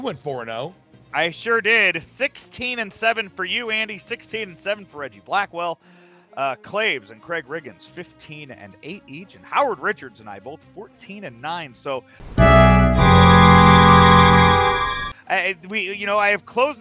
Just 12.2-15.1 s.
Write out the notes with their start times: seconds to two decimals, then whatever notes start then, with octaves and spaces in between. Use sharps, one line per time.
12.38 B1 G#4 D5 E5 F#6
12.98 F1 G4 G#4 B4 C6 D6 G#6 A#6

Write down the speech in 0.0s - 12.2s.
went four and oh. zero. I sure did. 16 and 7 for you, Andy. 16 and 7 for Reggie Blackwell. Uh, Claves and Craig Riggins, 15 and 8 each, and Howard Richards and I both 14 and 9. So